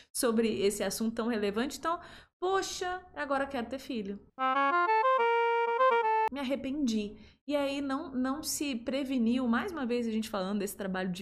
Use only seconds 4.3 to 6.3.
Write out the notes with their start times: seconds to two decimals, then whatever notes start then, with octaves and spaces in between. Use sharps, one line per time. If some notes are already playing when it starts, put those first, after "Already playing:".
4.40 C4
4.55 C#4
4.72 F4
4.87 A4
5.03 C5
5.19 A#4
5.67 A#4
5.79 C5
5.91 A#4
6.03 A4